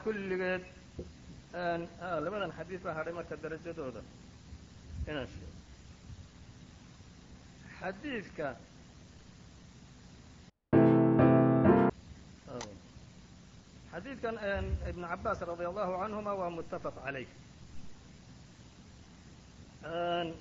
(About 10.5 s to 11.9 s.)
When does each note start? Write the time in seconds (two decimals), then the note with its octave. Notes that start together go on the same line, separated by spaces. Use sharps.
10.73 C3 E3 A3 E4
11.19 C3 E3 A3 E4
11.64 C3 G3 A#3 F4 A4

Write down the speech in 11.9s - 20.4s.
xadiidkan ibn cabaas radi allahu canhuma waa muttafaq calayh.